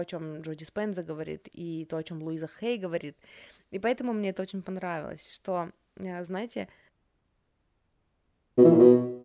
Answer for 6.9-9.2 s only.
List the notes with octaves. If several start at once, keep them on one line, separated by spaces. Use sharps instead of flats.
B2
E3
A#2
B2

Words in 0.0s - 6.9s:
чем Джоди Спенза говорит, и то, о чем Луиза Хей говорит. И поэтому мне это очень понравилось, что, э, знаете,